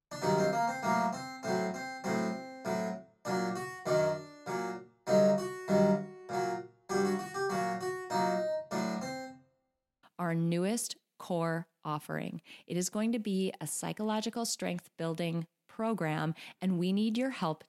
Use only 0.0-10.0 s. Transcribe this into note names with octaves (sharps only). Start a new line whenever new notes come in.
D4
G2 D#3 F#3 D#4
C4
A#3
C4
A2 F#3 A#3
C4
A2 F#3 C4
C4
A2 F#3 C4
A2 F#3
A#2 F#3 D4
F#4
F#2 D#3 F#3 D4
A#2 F#3
G2 D3 F#3 D#4
F#4
G2 D#3 F#3
A#2 F#3
G2 F#3 G4
F#4
F#4
G4
A#2 F#3 F#4
F#4
A#2 F#3 D#4
A2 F#3 D4
C4